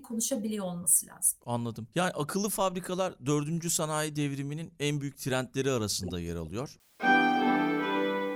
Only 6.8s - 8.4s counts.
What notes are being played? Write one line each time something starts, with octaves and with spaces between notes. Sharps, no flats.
E3 G3 B3 D4 G5
E3 B3 D4 A4
G3 D4 B4